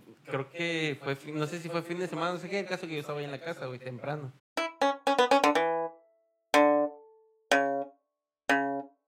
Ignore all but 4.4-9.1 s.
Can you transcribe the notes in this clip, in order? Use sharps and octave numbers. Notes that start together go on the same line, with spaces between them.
E4
C#4
C#4
B3
C#4
D3
E3
D3
C#3
C#3